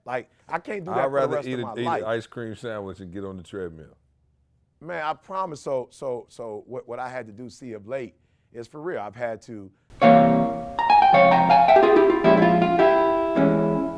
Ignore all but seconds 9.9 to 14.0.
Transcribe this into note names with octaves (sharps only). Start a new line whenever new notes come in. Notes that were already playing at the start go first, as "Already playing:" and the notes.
C3 E3 G3 A#3 C#5 F5
A#5
G#5
G5
C#2 C3 F3 C#5 F5
G5 A#5
F5 G#5
E5 G5
G4
F4 G#4
E4 G4
F4
A#2 F3 G#3 C#4 E4 G4
E4
F4
F4
E4 G4
E2 E3 G#3 C#4